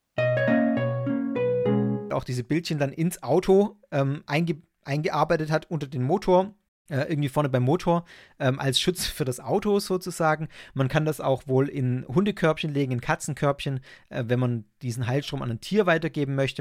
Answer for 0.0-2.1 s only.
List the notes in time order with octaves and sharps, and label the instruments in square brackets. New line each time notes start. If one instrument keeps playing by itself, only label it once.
[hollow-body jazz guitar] B2 D#5
C#5
A#3 C#4 D#5
B2 C#5
A#3 C#4
B1 B4
B2 G#3 C#4 G#4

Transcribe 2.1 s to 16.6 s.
auch diese Bildchen dann ins Auto ähm, einge eingearbeitet hat unter den Motor, äh, irgendwie vorne beim Motor, ähm, als Schutz für das Auto sozusagen. Man kann das auch wohl in Hundekörbchen legen, in Katzenkörbchen, äh, wenn man diesen Heilstrom an ein Tier weitergeben möchte.